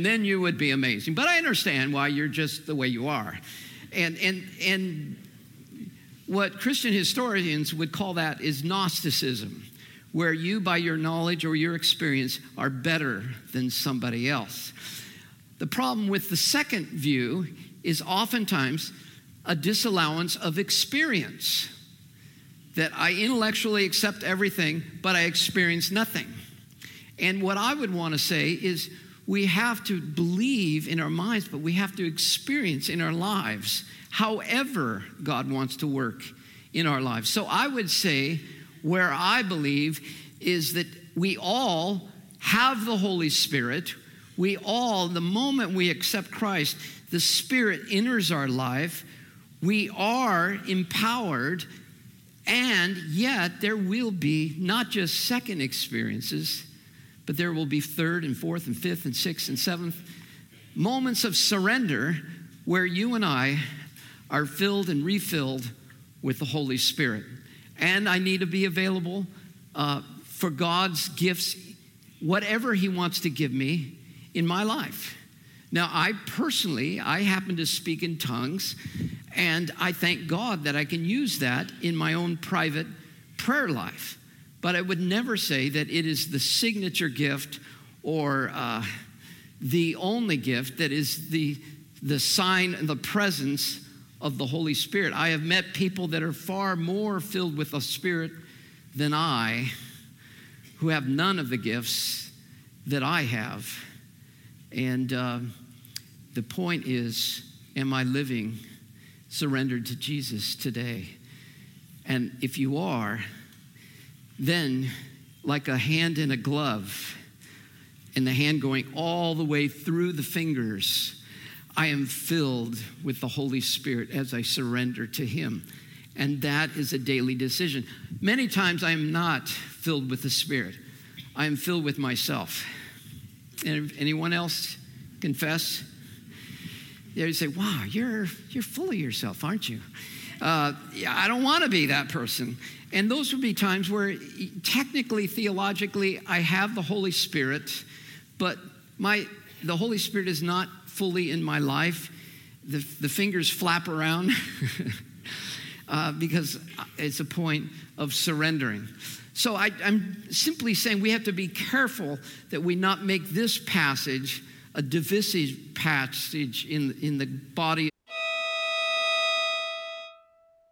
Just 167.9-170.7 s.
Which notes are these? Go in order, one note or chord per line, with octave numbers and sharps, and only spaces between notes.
E5 D#6